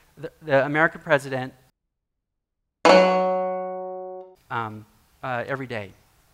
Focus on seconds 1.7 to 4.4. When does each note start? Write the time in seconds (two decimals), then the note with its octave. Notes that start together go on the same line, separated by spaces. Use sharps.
2.85 E3 F#3